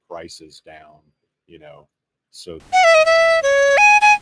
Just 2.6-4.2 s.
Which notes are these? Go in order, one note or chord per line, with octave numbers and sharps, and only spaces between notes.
F#5
E5
D#5
E5
C#5
G#5
G#5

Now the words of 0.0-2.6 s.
prices down, you know, so